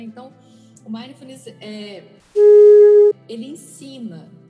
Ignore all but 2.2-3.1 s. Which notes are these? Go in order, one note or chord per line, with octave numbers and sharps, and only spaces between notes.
G#4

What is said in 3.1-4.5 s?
ele ensina